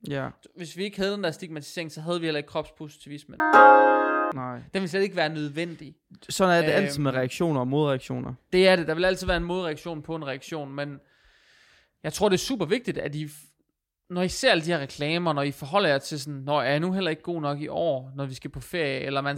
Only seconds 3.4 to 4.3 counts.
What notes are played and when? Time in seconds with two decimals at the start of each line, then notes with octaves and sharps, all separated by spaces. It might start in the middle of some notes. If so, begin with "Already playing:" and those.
Already playing: D#4 F4
3.53 C#4 G#4 C5 D#5